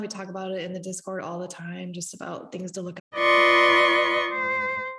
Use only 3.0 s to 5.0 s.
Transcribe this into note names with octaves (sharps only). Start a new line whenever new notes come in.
F4 B4 D5 D#5 C6 C#6
C5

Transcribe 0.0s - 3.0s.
We talk about it in the discord all the time just about things to look